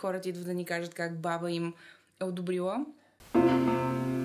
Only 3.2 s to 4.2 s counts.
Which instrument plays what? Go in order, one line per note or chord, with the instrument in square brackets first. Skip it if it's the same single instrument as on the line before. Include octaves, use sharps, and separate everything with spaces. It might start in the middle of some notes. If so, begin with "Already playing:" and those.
[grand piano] C3 [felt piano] F4
[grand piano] C3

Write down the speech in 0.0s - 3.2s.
хората идват да ни кажат как баба им е одобрила.